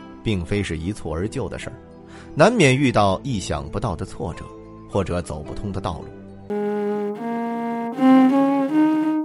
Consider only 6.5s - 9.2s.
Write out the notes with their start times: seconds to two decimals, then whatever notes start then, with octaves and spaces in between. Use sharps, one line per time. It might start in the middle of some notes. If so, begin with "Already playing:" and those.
Already playing: G#3
7.17 A#3
7.96 C4
8.34 C#4
8.73 D#4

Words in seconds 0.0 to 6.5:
并非是一蹴而就的事儿，难免遇到意想不到的挫折，或者走不通的道路。